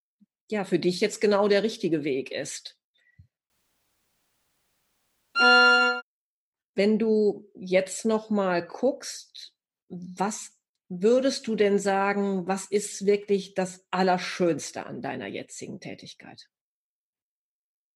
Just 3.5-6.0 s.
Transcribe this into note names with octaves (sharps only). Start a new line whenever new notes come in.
B3 F6